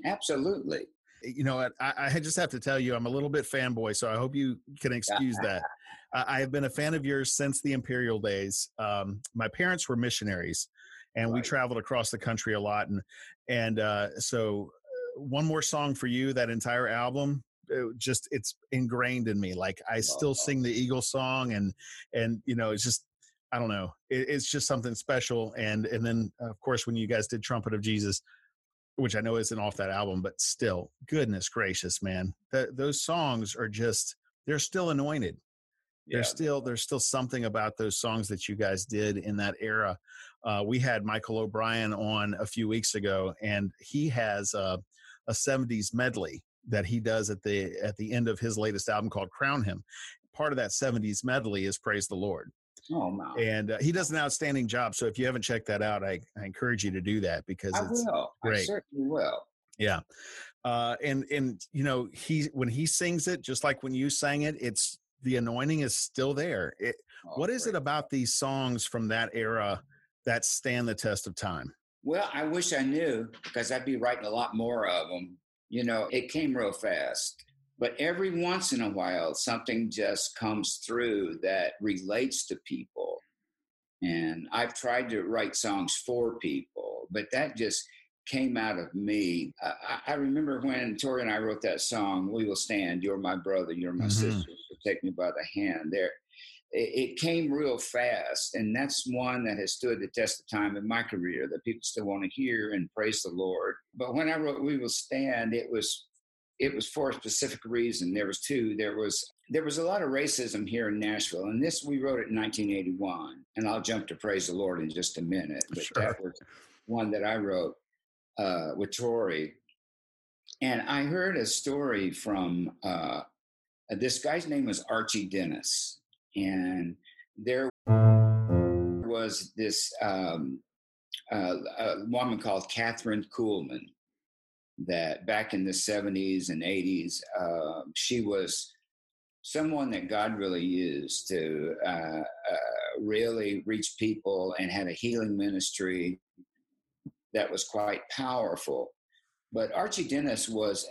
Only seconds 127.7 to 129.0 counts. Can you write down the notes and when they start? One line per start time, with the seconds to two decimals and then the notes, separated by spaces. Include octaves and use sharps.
127.87 A2
128.49 F2